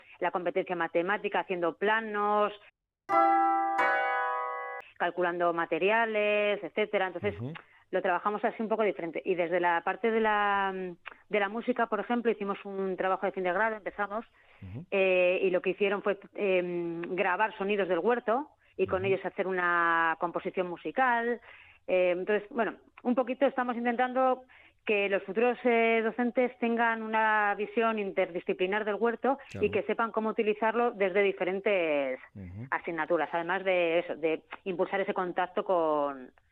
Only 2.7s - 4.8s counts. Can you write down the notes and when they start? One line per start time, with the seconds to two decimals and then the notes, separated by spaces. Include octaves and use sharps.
3.09 E4 G4
3.78 B4 C#5 D#5 F#5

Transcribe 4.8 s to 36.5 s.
calculando materiales, etcétera. Entonces, lo trabajamos así un poco diferente. Y desde la parte de la, de la música, por ejemplo, hicimos un trabajo de fin de grado, empezamos, eh, y lo que hicieron fue em, grabar sonidos del huerto y con ellos hacer una composición musical. Eh, entonces, bueno, un poquito estamos intentando que los futuros eh, docentes tengan una visión interdisciplinar del huerto y que sepan cómo utilizarlo desde diferentes asignaturas, además de eso, de impulsar ese contacto con,